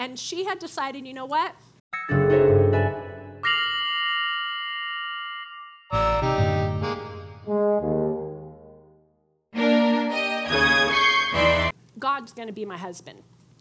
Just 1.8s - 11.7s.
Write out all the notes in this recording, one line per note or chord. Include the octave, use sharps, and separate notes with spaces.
D#6 E6 G#6 A#6 C#7 E7
F#1 C#3 B3 D4 A4 A6
D#4 F#4 A4 C5 C#5 E5
G2
B4 D5 E5 G#5 A5 B5
D6 F6 A#6 C7 F7 F#7
A1 D5 A#5 E6
C3 D#4 G4
F#2 A2 D3
G#3 A#3
G#3
D#2
A#3 D4 A#4
G4 D#5
D#2 C#3 D#6 G#6
C#6 G6 C7
E2 E3 D#4 D5 E5 C6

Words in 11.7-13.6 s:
God's going to be my husband.